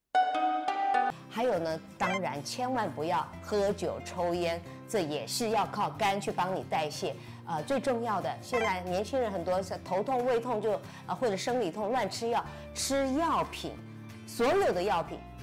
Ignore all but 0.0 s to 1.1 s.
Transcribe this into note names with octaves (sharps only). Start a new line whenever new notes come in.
F#5
D#4
G4
B3